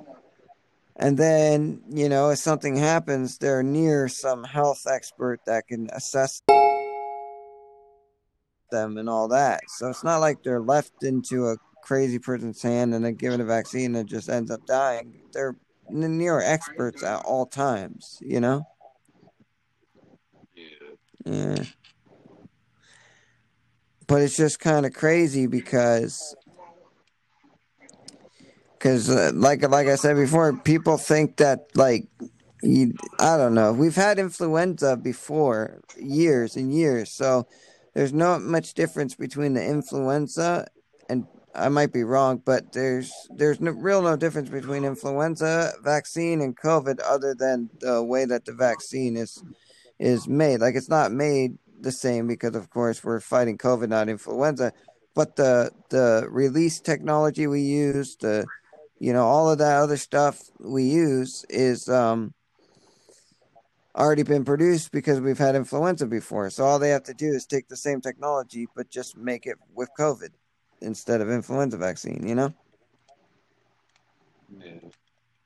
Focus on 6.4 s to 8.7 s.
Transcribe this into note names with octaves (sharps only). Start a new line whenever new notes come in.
G#4 F5 G#5